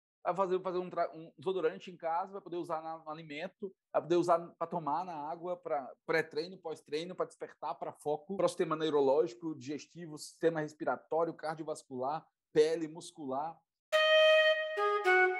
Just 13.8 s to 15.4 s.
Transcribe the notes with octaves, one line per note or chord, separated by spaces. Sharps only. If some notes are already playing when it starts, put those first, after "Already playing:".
D#5
G#4
F#4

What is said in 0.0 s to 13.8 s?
vai fazer, fazer um, um desodorante em casa, vai poder usar no alimento, vai poder usar para tomar na água, para pré-treino, pós-treino, para despertar, para foco, para o sistema neurológico, digestivo, sistema respiratório, cardiovascular, pele, muscular,